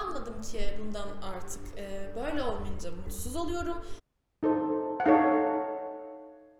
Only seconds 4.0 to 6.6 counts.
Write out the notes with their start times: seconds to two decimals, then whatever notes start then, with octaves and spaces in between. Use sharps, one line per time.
4.43 D#4 A4 C5
5.00 F#5
5.06 D#4 A4 C#5 F5